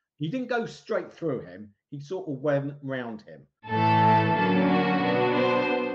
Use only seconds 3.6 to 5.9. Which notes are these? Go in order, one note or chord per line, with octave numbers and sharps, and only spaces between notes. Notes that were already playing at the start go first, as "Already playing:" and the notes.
A2 E3 A3 A4
D3 F#3 A#3 C#4 A4
F#4
B2 F#3 B3 D4
C5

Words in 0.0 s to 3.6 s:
He didn't go straight through him. He sort of went round him.